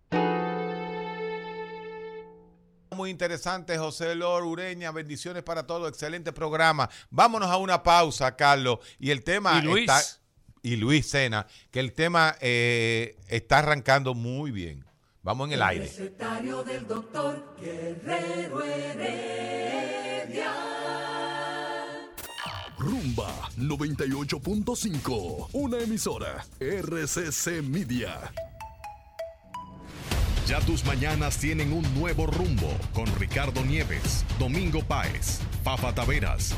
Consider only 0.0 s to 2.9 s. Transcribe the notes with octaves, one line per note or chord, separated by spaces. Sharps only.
F3 D#4 F#4 G#4 A4 B4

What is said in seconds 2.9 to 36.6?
muy interesante, José Lor Ureña. Bendiciones para todos. Excelente programa. Vámonos a una pausa, Carlos. Y el tema ¿Y Luis? está. Y Luis Sena, que el tema eh, está arrancando muy bien. Vamos en el aire. recetario del doctor Guerrero Heredia. Rumba 98.5. Una emisora RCC Media. Ya tus mañanas tienen un nuevo rumbo con Ricardo Nieves, Domingo Páez, Fafa Taveras,